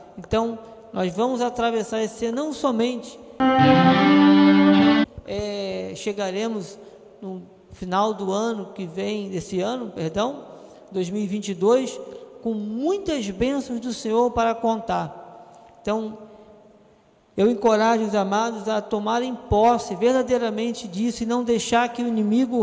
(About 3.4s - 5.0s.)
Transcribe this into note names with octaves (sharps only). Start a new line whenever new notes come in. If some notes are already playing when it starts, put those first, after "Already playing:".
Already playing: C4
D3
F3
G3
D4
G3
A3